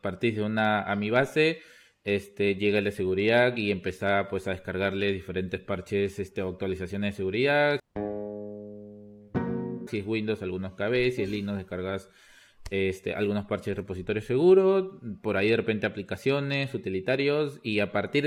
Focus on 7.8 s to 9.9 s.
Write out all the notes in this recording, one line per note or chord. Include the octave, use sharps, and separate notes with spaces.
G#2
C3 F#3 A#3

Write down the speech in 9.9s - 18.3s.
si es Windows algunos KB, si es Linux descargas este, algunos parches de repositorio seguro, por ahí de repente aplicaciones, utilitarios y a partir